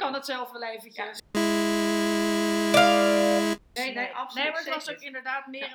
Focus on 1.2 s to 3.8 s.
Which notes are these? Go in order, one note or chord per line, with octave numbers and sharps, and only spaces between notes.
G#3 E4
D5 F5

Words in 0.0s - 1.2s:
kan het zelf wel eventjes.